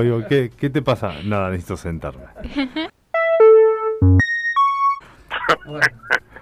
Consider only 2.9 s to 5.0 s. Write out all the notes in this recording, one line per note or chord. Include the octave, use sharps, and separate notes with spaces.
E5
A4
F#2
A#6
C#6